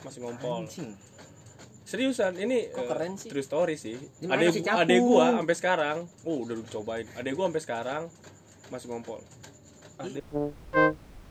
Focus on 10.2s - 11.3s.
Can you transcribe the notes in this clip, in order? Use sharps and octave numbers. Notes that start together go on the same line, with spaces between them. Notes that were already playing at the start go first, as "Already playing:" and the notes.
D3
D#3 C5